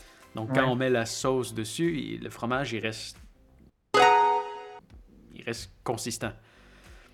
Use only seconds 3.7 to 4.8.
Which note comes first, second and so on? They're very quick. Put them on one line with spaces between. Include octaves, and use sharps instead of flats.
G#4 B4 F#5 A#5